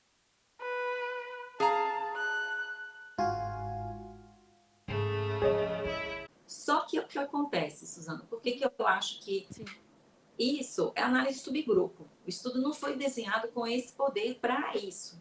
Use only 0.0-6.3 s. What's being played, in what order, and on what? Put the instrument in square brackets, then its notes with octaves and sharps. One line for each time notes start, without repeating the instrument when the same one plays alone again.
[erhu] B4
[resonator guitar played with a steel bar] G#4 F5 A#5 [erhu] A5
[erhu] F#6
[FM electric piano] G1 G#2 F4 F#4 F5 G#5
[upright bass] G#2 [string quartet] C#3 A3
[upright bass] G#2 F3 [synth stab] G#4 C#5 D#5
[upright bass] D#3 [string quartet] E4 E5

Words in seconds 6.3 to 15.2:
Só que o que acontece, Suzana? Por que, que eu acho que Sim. isso é análise de subgrupo? O estudo não foi desenhado com esse poder para isso.